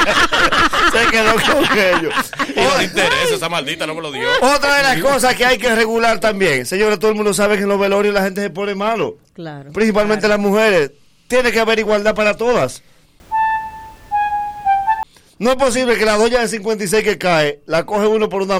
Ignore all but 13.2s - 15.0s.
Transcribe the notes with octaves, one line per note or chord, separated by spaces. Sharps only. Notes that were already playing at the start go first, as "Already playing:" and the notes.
A5
G#5
G5
A5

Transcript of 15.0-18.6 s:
No es posible que la doña de 56 que cae, la coge uno por una